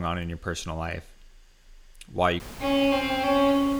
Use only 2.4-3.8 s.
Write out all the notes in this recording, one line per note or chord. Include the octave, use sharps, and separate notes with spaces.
C#4
C4
C#4